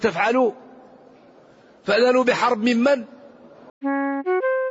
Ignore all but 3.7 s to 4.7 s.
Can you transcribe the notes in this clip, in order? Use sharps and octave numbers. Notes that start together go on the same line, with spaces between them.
C#4
F#4
C5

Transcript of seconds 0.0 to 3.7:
تفعلوا فأذنوا بحرب من من؟